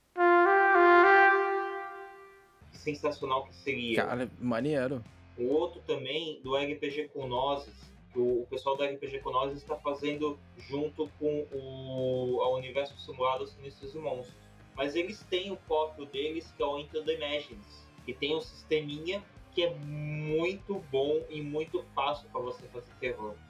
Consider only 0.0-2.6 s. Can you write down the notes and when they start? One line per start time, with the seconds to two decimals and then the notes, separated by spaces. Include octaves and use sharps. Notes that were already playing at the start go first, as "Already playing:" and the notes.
0.18 F4
0.46 G4
0.75 F4
1.04 G4